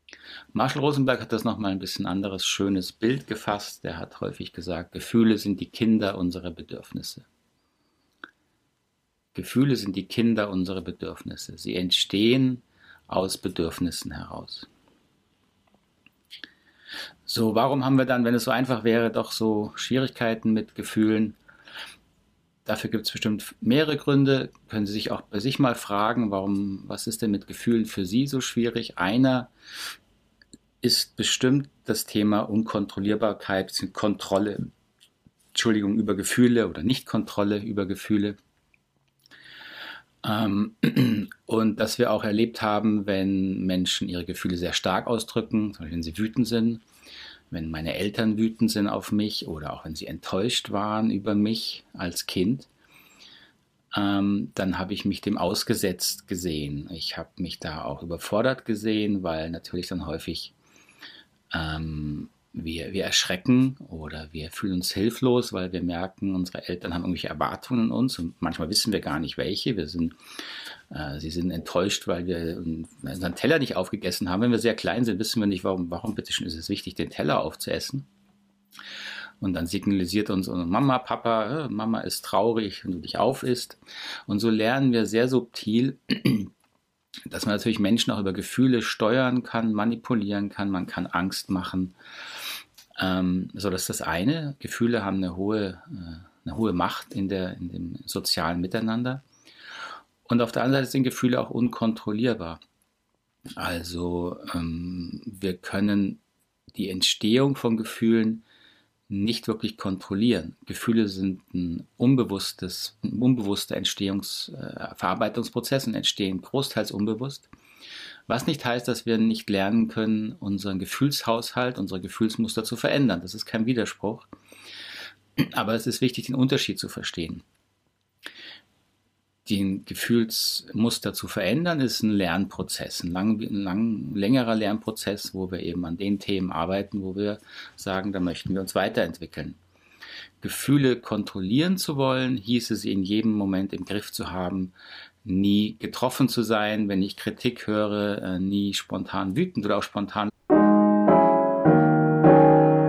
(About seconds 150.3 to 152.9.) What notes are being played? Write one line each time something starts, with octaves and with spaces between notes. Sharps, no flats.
G#3 D#4 F#4
F#3 C#4 E4 G#4
D#3 F#3 A#3
D#3 F#3 C#4 G#4